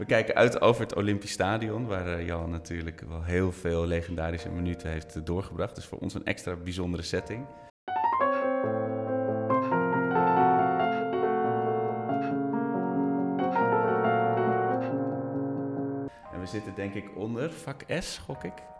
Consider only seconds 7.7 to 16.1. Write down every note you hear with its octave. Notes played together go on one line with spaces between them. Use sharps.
F#5
A5
A#5
C6
C4 C#5 C#6
C4
A2
C4
C4
A2
C3 C5 C6
F3 A#4 A#5
C3 A#4 A#5
F#5
F3 A4 A5
A5
C3 F#4 F#5
C3 F5
A3 F5
A3
F#4 F#5
A3
A#2
A3
A3
C#3 F5
C#3
A#3
F#3
C#3
F#3
C4 F#4 F#5
A#4 A#5
A#2
A4 A5
A3 F#4 F#5
A#2 F5
A#2
F#4 F#5
A#2
C4
C#3
C#3
C#3
C#3
C#3